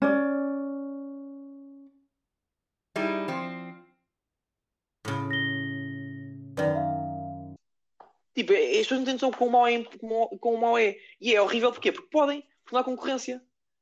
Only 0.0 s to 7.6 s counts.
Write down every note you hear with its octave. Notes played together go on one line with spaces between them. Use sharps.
C#4 D5
G3 D#4 E4 G#4
F3 C4
A2 C#3
A#6 G7
F#2 D#3 B4 D5
E5 F5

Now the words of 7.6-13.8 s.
Tipo, é- as pessoas não têm noção quão mau é, quão mau é. E é horrível porquê? Porque podem, porque não há concorrência.